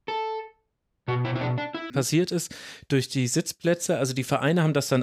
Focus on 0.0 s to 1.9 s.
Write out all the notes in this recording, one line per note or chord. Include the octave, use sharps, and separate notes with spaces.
A4
B2 F#4
E4
E4
D4
D4
E4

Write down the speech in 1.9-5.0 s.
passiert ist durch die Sitzplätze, also die Vereine haben das dann